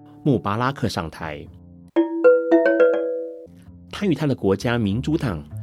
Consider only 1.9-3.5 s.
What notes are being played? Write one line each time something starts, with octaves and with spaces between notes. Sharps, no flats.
E4 D5
B4
E4 E5
C#5
B4 D5
D5